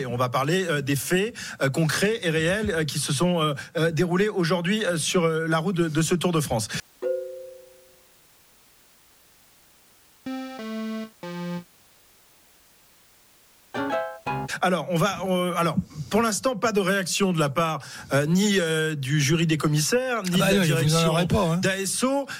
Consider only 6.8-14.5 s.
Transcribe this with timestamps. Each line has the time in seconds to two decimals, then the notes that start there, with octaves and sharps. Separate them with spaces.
7.02 F#4 B4 C5
10.26 C4
10.59 A3
11.23 F3
13.74 C#4 D4 G#4 D5 G5
13.90 C5 E5 F#5 G#5
14.26 C#2 C3 F5 G#5 B5